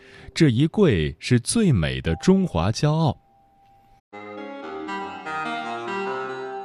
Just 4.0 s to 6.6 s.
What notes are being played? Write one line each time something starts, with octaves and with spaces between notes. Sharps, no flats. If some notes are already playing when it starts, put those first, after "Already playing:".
G#2
C#4
D#2
G3
F#2
D#3
A#3
A#2
G3
C3
G4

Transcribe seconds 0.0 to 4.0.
这一跪是最美的中华骄傲。